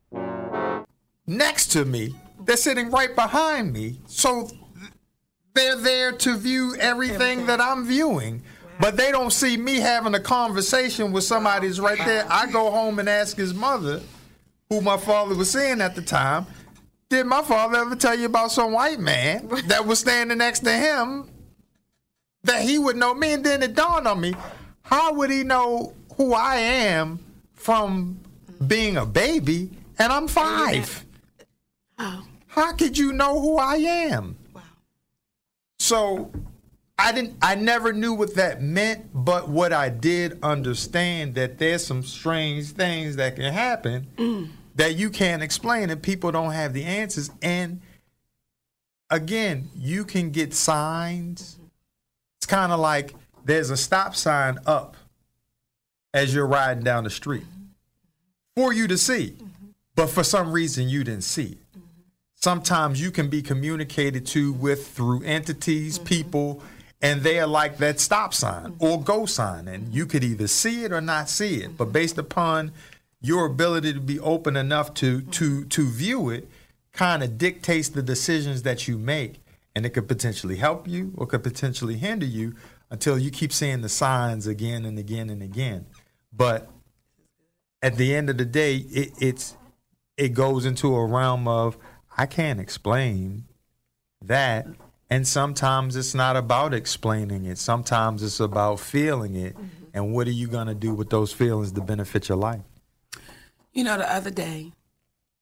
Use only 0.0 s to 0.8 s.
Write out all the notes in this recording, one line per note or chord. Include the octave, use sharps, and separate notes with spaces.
F#2 A#2
F2 G#2 C3 F#3 A3